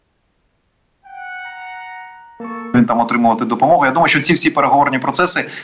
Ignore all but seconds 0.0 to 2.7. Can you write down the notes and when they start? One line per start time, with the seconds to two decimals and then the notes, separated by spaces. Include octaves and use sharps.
1.05 F#5 G5
1.45 A#5
2.40 A#3 A4 A5 C#6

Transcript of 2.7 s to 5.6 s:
він там отримувати допомогу. Я думаю, що ці всі переговорні процеси